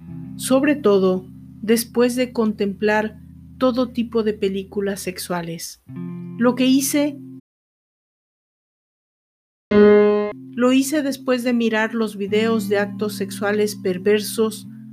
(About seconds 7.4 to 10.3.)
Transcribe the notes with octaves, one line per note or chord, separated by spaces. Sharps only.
G#3